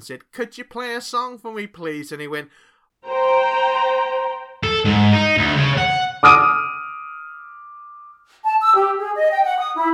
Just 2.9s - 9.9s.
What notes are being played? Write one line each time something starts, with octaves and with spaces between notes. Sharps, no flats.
C5 G5 A#5
A4
G#2
D#4
D2
C#3
F#5
D6 D#6 F6 D7 D#7
A5
E6
G4
G#4
D#5
G5
F#5
D#6
E4